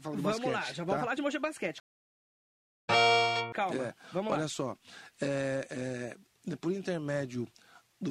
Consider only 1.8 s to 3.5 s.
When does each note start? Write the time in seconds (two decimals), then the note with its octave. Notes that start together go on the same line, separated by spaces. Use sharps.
2.89 A#2 A#3 A#4 C#6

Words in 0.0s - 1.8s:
falar do vamos basquete. Vamos lá, já vamos tá? falar de Mogi Basquete,